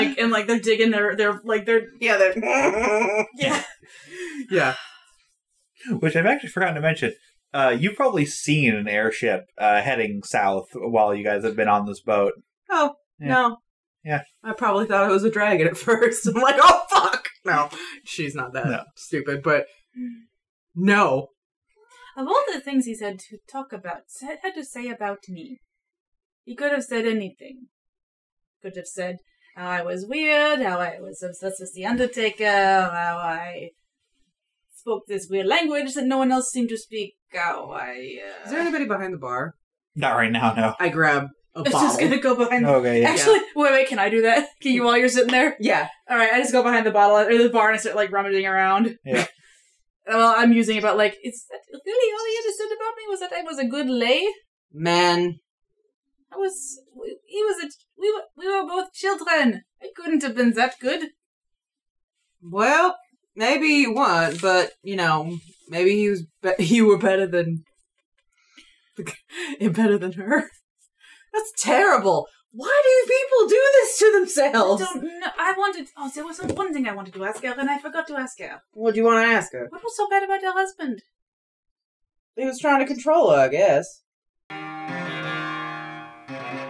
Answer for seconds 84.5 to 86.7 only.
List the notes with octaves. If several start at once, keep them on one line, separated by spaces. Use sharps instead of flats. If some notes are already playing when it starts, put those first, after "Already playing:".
Already playing: D#3 G3
C3 F3
A#2 D#3
A#2 D#3
C3
A#2
C3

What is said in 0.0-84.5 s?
And like and like they're digging their they're like they're yeah, they're yeah. yeah. Which I've actually forgotten to mention. Uh, you've probably seen an airship uh, heading south while you guys have been on this boat. Oh Yeah. no. Yeah. I probably thought it was a dragon at first. I'm like, oh fuck. No, she's not that No. stupid, but no. Of all the things he said to talk about, said had to say about me, he could have said anything. Could have said how I was weird, how I was obsessed with the Undertaker, how I spoke this weird language that no one else seemed to speak. How I. Uh... Is there anybody behind the bar? Not right now, no. I grab a I was bottle. just gonna go behind. Okay, yeah. Actually, wait, wait. Can I do that? Can you while you're sitting there? Yeah. All right, I just go behind the bottle or the bar and I start like rummaging around. Yeah. well, I'm using it, but like, it's really all he had to say about me was that I was a good lay. Man, I was. He was a. We were. We were both children. I couldn't have been that good. Well, maybe you weren't, but you know, maybe he was. Be- you were better than. better than her. That's terrible. Why do people do this to themselves? I don't know. I wanted. Oh, there was one thing I wanted to ask her, and I forgot to ask her. What do you want to ask her? What was so bad about her husband? He was trying to control her, I guess.